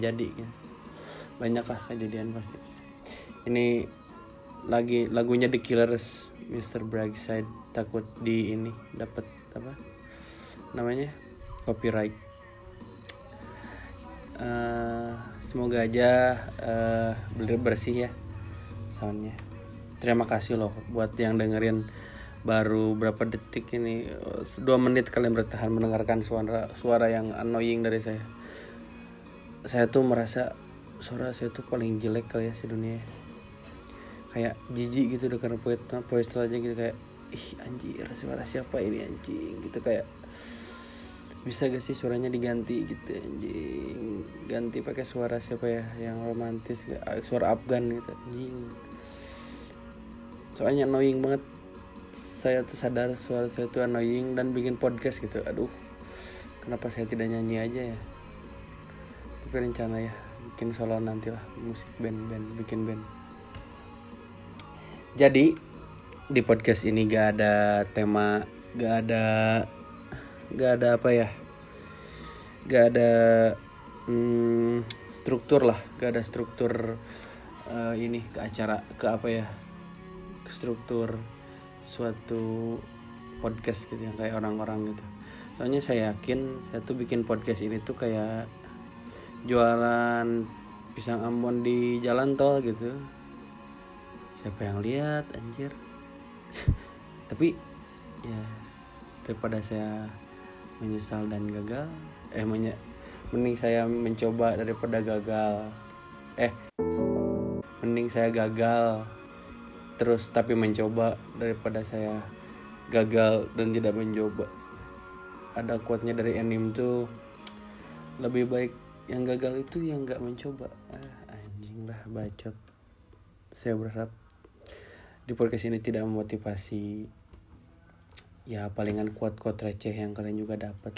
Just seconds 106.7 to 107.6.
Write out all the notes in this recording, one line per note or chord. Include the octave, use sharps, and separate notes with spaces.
E2 A4
B2 G3 C#5
E2 D5
B2 G3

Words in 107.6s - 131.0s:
mending saya gagal terus tapi mencoba daripada saya gagal dan tidak mencoba. Ada quote-nya dari anim tuh lebih baik yang gagal itu yang nggak mencoba. Ah, anjing lah bacot. Saya berharap di podcast ini tidak memotivasi ya palingan quote-quote receh yang kalian juga dapat